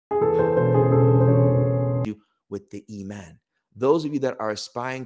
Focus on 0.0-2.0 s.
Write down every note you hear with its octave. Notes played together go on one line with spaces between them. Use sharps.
G#4
E2 A4
E2 C5
E1 C5
C#3 G#4
E1 A4
C#3
C5
E1 C#5
E1
E1